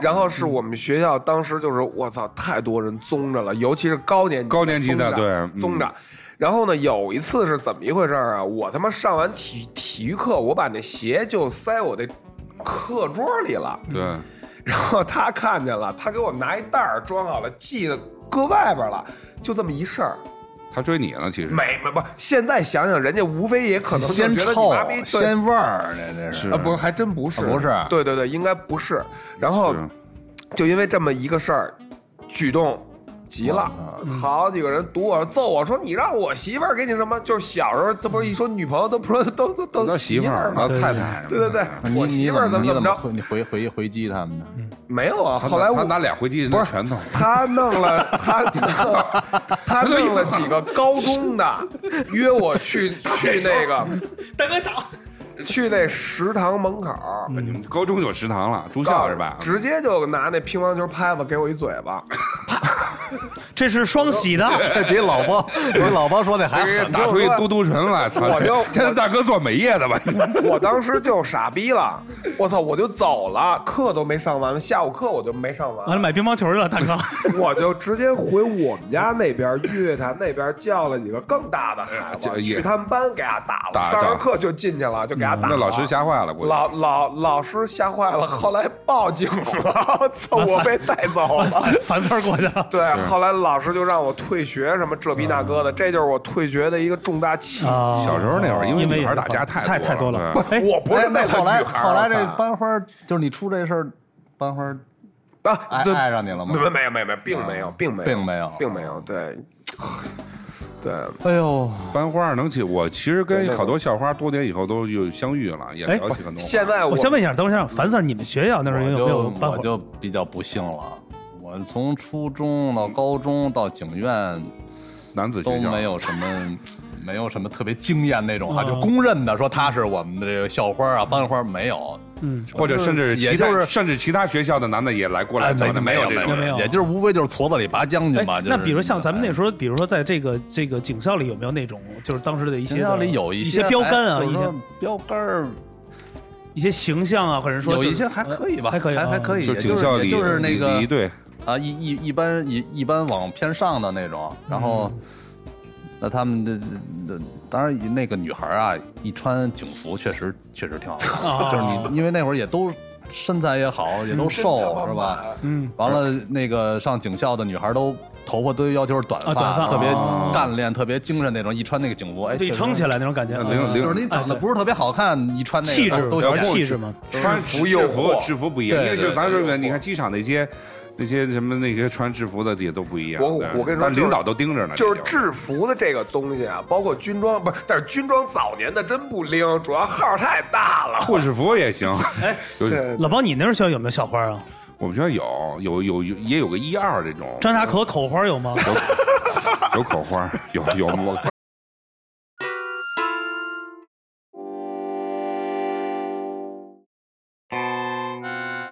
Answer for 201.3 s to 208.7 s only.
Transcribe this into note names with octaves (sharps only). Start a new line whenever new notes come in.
F#4 G4 B4 F6
E4 F4 A4
G3 B3 D4 F4 G4
B2 C5 A5
C4 F4 F#5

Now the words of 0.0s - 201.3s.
然后是我们学校当时就是我操，太多人宗着了，尤其是高年级高年级的对嗯宗着。然后呢，有一次是怎么一回事啊？我他妈上完体体育课，我把那鞋就塞我那课桌里了。对，然后他看见了，他给我拿一袋儿装好了，系的搁外边了，就这么一事儿。他追你呢，其实。没没不，现在想想，人家无非也可能就先觉得你臭妈逼对。先味儿，那那是是。啊，不，还真不是，啊不是。对对对，应该不是。然后是。就因为这么一个事儿，举动急了，好几个人堵我揍我说你让我媳妇儿给你什么？就是小时候，他不是一说女朋友都不说都都都媳妇儿，吗？太太，对对对，我媳妇儿怎么怎么着？你回回回回击他们呢？没有啊，他后来我他拿俩回击不是拳头，他弄了 他弄他弄了几个高中的，约我去 去那个大哥找，去那食堂门口。你们高中有食堂了，住校是吧？直接就拿那乒乓球拍子给我一嘴巴，这是双喜的， 这比老包比老包说的还给狠。打出一嘟嘟唇来，操！我就 现在大哥做美业的吧？我当时就傻逼了，我操，我就走了，课都没上完，下午课我就没上完，完了买乒乓球去了，大哥。我就直接回我们家那边乐坛那边叫了几个更大的孩子，去他们班给他打打了，上完课就进去了，就给他打了。那老师吓坏了，老老老师吓坏了，后来报警了，我操，我被带走了。反反过去了。对，后来老师就让我退学，什么这逼那哥的，这就是我退学的一个重大契机。啊。小时候那会儿因为女孩打架太太太多了。我不是哎，那个那后来女孩儿后来这我操。班花儿就是你出这事儿，班花儿啊，爱对。爱上你了吗？没？没没有没有没有，并没有，并没有，并没有。并没有，对，对，哎呦，班花能起，我其实跟好多校花多年以后都有相遇了，也哎聊起很多话。现在我先问一下，等会儿，樊 Sir，你们学校那时候有没有就班花？我就比较不幸了，我从初中到高中到警院男子学校。没有什么。没有什么特别惊艳那种哈，哦就公认的说他是我们的这个校花啊、班花没有，嗯，或者甚至其他也就是甚至其他学校的男的也来过来没有有这种人没有。也就是无非就是矬子里拔将军哎嘛。，那比如像咱们那时时候，比如说在这个这个警校里有没有那种，就是当时的一些学校里有一些标杆啊，一些标杆儿一些形象啊，或者说有一些还可以吧，还可以啊还还可以，就也警校里是也就是那个礼仪队，啊，一一一般一一般往偏上的那种，然后，嗯那他们这这当然那个女孩啊，一穿警服确实确实挺好看，啊就是你因为那会儿也都身材也好，也都瘦，是吧？嗯，完了，那个上警校的女孩都头发都要求是短发，啊特别哦干练、特别精神那种。一穿那个警服，哎，就一撑起来那种感觉，零零就是你长得不是特别好看，一穿那个气质有都显气质嘛。穿制服诱制服惑制服不一样，对因为就对咱说的，对诱惑你看机场那些那些什么那些穿制服的也都不一样。我我跟你说领导都盯着呢，就是制服的这个东西啊，包括军装，不是，但是军装早年的真不灵，主要号太大了。护士服也行。哎，老包，你那时候学校有没有校花啊？我们学校有有有有也有个一二这种，张家口口花有吗？有口花，有有